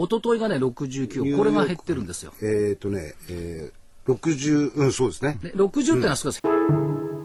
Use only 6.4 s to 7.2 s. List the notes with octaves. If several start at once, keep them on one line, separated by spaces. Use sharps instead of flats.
E4 G#4 A4
D3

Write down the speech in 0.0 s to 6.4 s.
一昨日がね、69億。これが減ってるんですよ。えっ、とね、えー、60、うん、そうですね。で60ってのは少ないです。